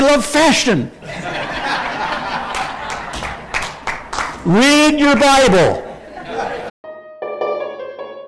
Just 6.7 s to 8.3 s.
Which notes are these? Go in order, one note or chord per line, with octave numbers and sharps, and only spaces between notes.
D#5
D5
D5
C#5
C5
C#5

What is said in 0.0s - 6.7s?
love fashion. Read your Bible.